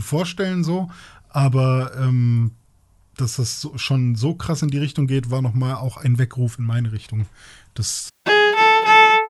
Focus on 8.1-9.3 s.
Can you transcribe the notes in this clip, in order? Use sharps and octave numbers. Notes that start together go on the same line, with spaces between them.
G#4
A4
A4